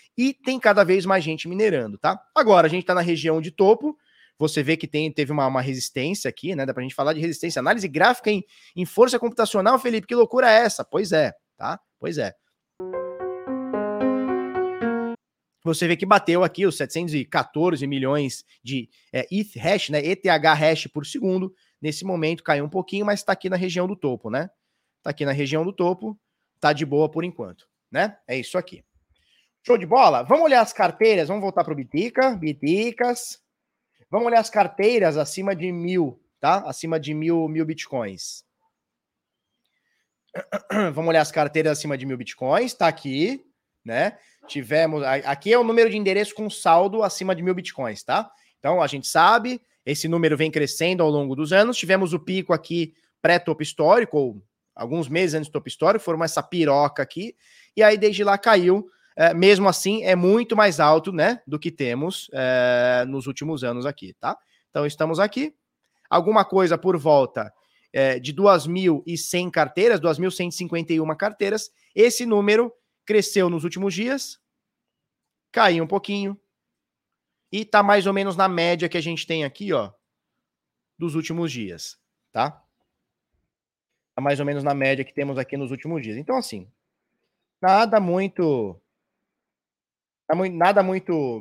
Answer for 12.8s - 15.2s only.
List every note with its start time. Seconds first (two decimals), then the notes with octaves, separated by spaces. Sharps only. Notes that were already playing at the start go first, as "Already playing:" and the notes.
Already playing: F#3
12.93 C5
13.20 F#4
13.47 C4
13.73 G#3
14.01 C4
14.28 F#4
14.55 F#4
14.81 A#3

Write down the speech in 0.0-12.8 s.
e tem cada vez mais gente minerando, tá? Agora, a gente está na região de topo, você vê que tem, teve uma, uma resistência aqui, né? Dá para a gente falar de resistência. Análise gráfica em, em força computacional, Felipe, que loucura é essa? Pois é, tá? Pois é.